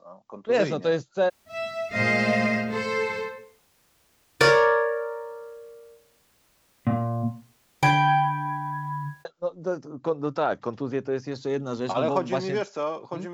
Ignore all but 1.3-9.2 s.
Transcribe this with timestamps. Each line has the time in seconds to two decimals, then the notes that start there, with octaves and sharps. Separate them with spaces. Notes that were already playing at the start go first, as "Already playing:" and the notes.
1.49 E5
1.91 A#2 G#3 A3 C5 D#5 F5
2.70 A4 C5
4.41 A#4 C#5 D5
6.87 A#2
7.83 D3 G5 B5 G#6